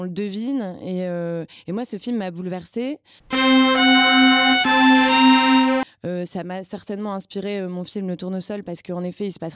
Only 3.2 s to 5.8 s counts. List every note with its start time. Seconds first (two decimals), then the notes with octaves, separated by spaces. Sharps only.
3.32 C4 C5
3.77 F#5
4.65 C4 A5
5.10 A#5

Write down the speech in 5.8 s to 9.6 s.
Euh, ça m'a certainement inspiré mon film Le Tournesol parce qu'en effet, il se passe